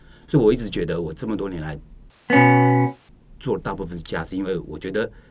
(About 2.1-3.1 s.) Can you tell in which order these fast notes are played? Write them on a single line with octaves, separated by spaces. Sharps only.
B3 C#4 B2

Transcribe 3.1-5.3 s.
做大部分是家，是因为我觉得